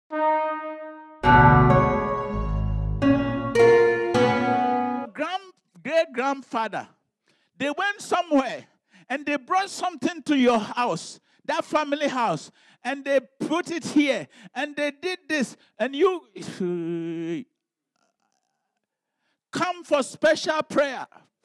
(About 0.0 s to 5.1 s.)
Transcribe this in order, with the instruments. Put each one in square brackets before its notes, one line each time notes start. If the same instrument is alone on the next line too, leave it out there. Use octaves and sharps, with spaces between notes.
[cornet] D#4
[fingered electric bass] E1 A1 D2 [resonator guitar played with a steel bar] B2 D3 A3
[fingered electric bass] G#3 [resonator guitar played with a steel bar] C#5
[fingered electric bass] G#1
[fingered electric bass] A#2 [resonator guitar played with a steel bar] C#4
[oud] F4 A#4
B3 C#4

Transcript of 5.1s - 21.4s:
grand great grandfather. They went somewhere and they brought something to your house, that family house, and they put it here and they did this. And you come for special prayer.